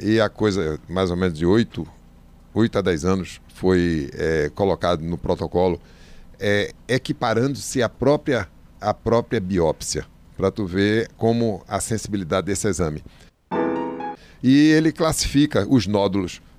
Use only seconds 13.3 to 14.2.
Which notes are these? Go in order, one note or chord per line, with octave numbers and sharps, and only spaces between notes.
F2 C3 E3 G#3 B3 A5
A#5
G#5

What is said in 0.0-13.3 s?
e a coisa, mais ou menos de 8, 8 a 10 anos, foi é, colocado no protocolo, é, equiparando-se à própria, à própria biópsia, para tu ver como a sensibilidade desse exame.